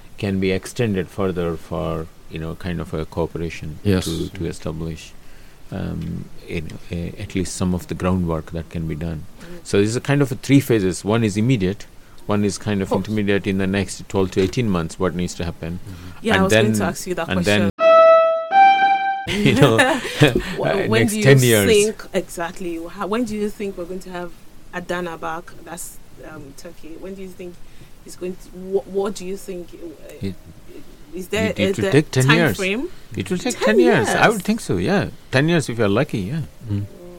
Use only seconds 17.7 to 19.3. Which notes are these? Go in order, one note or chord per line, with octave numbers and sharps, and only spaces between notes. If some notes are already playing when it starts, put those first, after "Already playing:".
E5
G5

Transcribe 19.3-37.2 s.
then, you know, uh, when next do you 10 years. think exactly? How, when do you think we're going to have Adana back? That's um, Turkey. When do you think it's going to? What, what do you think? uh, It- is there it- it a will the take 10 time years. frame? It will take 10 10 years. I would think so, yeah. 10 years if you're lucky, yeah. Mm.